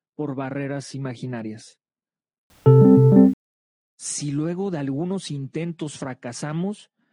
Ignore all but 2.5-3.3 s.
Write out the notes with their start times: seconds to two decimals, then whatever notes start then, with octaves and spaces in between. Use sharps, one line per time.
2.66 C3 A4
2.81 G3 C4
2.97 C3
3.12 G3 C4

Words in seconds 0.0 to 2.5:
por barreras imaginarias.